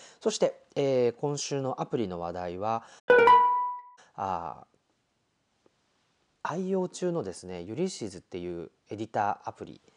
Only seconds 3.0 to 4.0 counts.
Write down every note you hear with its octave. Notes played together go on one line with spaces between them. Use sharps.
B4
A#4
B5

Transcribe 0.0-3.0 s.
そして、えー、今週のアプリの話題は